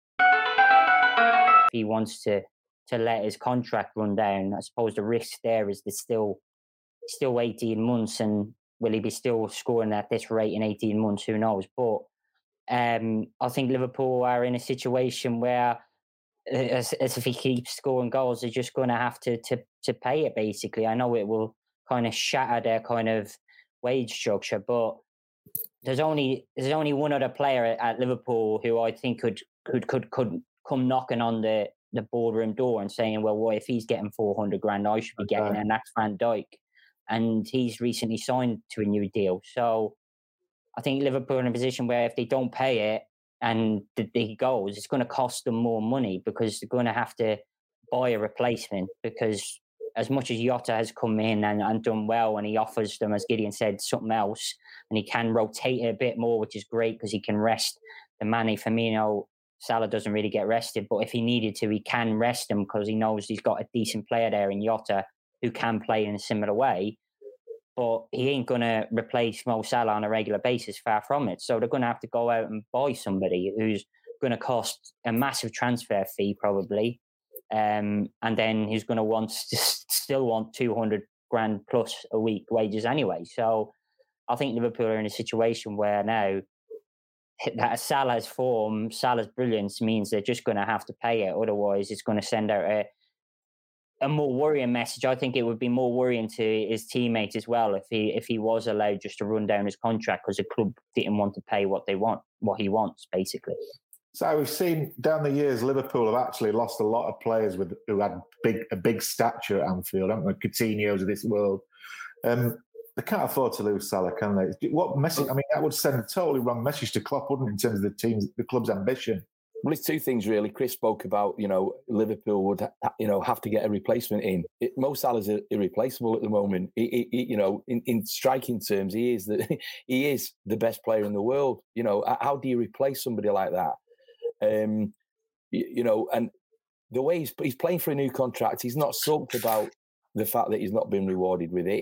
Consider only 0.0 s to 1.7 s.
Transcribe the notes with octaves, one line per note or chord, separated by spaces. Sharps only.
F#5
A4
B4
G5
E4
F#5
B4
A#3
F#4
E5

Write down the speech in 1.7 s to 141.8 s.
he wants to to let his contract run down. I suppose the risk there is there's still still 18 months, and will he be still scoring at this rate in 18 months? Who knows? But um, I think Liverpool are in a situation where, uh, as, as if he keeps scoring goals, they're just going to have to to to pay it. Basically, I know it will kind of shatter their kind of wage structure, but there's only there's only one other player at Liverpool who I think could could could could come knocking on the the boardroom door and saying, well, what if he's getting 400 grand, I should be getting, and that's Van Dijk and he's recently signed to a new deal. So I think Liverpool are in a position where if they don't pay it and he goes, it's going to cost them more money because they're going to have to buy a replacement because as much as Jota has come in and, and done well, and he offers them, as Gideon said, something else, and he can rotate it a bit more, which is great because he can rest the Mane Firmino. Salah doesn't really get rested, but if he needed to, he can rest him because he knows he's got a decent player there in Jota who can play in a similar way. But he ain't going to replace Mo Salah on a regular basis, far from it. So they're going to have to go out and buy somebody who's going to cost a massive transfer fee, probably. Um, and then he's going to want still want 200 grand plus a week wages anyway. So I think Liverpool are in a situation where now that Salah's form, Salah's brilliance means they're just going to have to pay it. Otherwise, it's going to send out a a more worrying message. I think it would be more worrying to his teammates as well if he if he was allowed just to run down his contract because the club didn't want to pay what they want, what he wants, basically. So we've seen down the years, Liverpool have actually lost a lot of players with who had big a big stature at Anfield, haven't they? Coutinho's of this world. Um, they can't afford to lose Salah, can they? What message? I mean, that would send a totally wrong message to Klopp, wouldn't it, in terms of the team's, the club's ambition? Well, it's two things really. Chris spoke about, you know, Liverpool would, you know, have to get a replacement in. It, Mo Salah's irreplaceable at the moment. He, he, you know, in, in striking terms, he is the he is the best player in the world. You know, how do you replace somebody like that? Um, you, you know, and the way he's he's playing for a new contract, he's not sulked about the fact that he's not been rewarded with it.